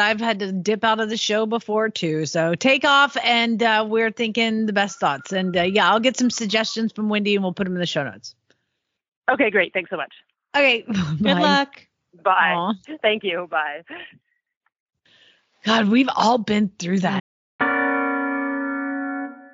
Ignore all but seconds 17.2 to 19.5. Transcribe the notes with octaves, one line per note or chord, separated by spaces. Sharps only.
B3 C#4 A#4 D5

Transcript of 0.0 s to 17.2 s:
I've had to dip out of the show before too. So take off, and uh, we're thinking the best thoughts. And uh, yeah, I'll get some suggestions from Wendy, and we'll put them in the show notes. Okay, great. Thanks so much. Okay. Good Bye. luck. Bye. Aw. Thank you. Bye. God, we've all been through that.